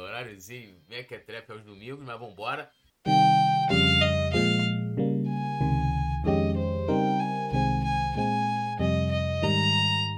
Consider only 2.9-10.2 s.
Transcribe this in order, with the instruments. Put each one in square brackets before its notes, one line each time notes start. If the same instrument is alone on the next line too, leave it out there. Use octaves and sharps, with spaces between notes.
[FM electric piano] C3 D#3 G3 [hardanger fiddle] G5
[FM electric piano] F2 C#3 G3 [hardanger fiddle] F5
[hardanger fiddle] D#5
[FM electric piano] A#2 F3 G#3 [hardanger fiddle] F5
[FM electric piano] C#3 G3 A#3
[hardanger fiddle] G#5
[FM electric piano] C#2 C3 D#3
[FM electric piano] F2 D#3 G#3 C#4 G4 [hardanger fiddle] D#5
[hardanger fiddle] C5
[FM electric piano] C#3 G3 C4 D#4 A#4 [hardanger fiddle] G5
[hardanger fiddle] G#5
[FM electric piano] C2 C3 D#3 G#3 C4 [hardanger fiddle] G#5
[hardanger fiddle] G#5
[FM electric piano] A#2 G#3 C4 [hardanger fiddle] G#5
[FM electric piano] F2 C3 G3 [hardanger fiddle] D#5
[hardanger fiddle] D#5
[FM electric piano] G#2 D#3 G3 [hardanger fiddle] A#5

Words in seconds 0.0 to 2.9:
Horáriozinho, é que é trepa aos domingos, mas vambora.